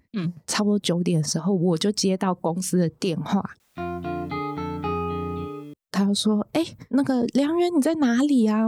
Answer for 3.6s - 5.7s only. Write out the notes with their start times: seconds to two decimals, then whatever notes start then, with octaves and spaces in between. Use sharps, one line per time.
3.77 F2 F4
4.04 D3 F4
4.31 D3 G#4
4.57 F2 A4
4.83 F2 G#4
5.10 D3
5.37 D3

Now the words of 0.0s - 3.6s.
嗯，差不多九点的时候，我就接到公司的电话，